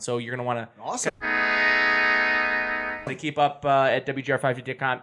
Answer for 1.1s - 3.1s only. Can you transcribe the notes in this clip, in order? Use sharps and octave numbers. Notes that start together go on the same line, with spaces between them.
A3 B3 D#4 G#4